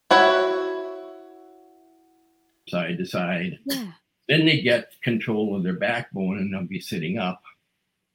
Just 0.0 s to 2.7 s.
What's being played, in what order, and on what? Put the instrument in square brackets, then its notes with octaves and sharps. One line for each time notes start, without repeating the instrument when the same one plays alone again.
[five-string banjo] E4 F#4 C#5 E5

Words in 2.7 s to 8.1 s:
side to side. Yeah. Then they get control of their backbone and they'll be sitting up.